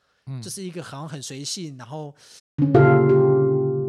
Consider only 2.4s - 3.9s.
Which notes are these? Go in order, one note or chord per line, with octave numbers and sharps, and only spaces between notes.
D3 C#4
A#2 C#3 F4 G4 A4 F5
G4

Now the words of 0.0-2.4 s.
嗯，就是一个好像很随性，然后